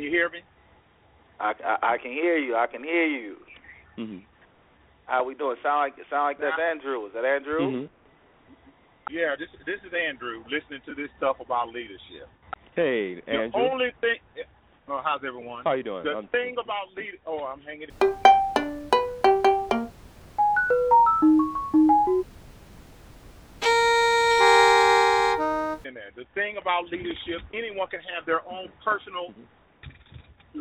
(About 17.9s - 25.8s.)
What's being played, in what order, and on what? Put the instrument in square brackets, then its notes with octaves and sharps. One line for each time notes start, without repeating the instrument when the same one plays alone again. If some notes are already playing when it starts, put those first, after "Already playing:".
[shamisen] G4
G5
D4
B4
G4
G4
A#3
[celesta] G#5
F#6
B4
A#5
E6
D#4
C#6
C#6
D#4
G#5
F#4
[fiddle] A#4
[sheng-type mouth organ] G4 G#5 C6
D#4